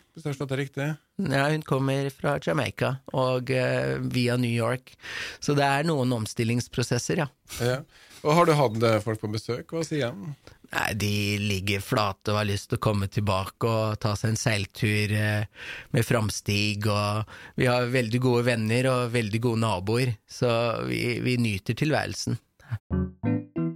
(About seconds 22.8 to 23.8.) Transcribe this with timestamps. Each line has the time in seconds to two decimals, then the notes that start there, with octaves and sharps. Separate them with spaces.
22.91 E2 C#3 F#3
23.23 A2 E3 B3 D4
23.56 E3 B3 E4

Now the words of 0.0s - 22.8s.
hvis jeg har forstått det riktig? Ja, hun kommer fra Jamaica og uh, via New York, så det er noen omstillingsprosesser, ja. ja. Og har du hatt eh, folk på besøk, hva sier de? Nei, de ligger flate og har lyst til å komme tilbake og ta seg en seiltur uh, med Framstig, og vi har veldig gode venner og veldig gode naboer, så vi, vi nyter tilværelsen